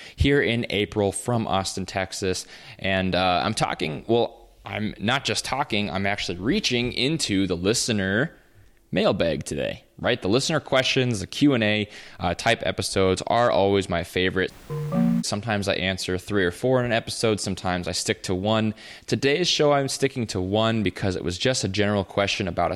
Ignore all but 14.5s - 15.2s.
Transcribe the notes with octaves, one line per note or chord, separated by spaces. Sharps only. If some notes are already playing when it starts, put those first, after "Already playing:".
D3
F3 A#3